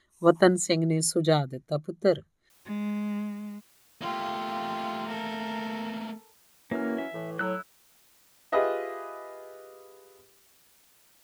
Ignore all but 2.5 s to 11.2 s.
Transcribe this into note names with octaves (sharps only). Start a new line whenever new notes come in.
G#3
A3 A#3 F4 G4
A4 A#4
E3 F#3 A#3 C#4 F6
E5
A2 E3
A2 F#3 E4 E6 F#6
F4 G4 G#4 B4 D#5 E5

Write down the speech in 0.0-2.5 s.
ਵਤਨ ਸਿੰਘ ਨੇ ਸੁਝਾਅ ਦਿੱਤਾ, ਪੁੱਤਰ,